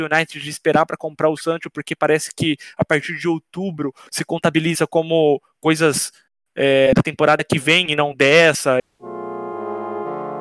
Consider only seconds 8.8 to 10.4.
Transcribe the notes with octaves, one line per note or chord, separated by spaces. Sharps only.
B2 F#3 A3 F4 G#4
A2 G#3
D3 F3 A3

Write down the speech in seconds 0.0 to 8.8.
United de esperar para comprar o Sancho, porque parece que a partir de outubro se contabiliza como coisas é, da temporada que vem e não dessa.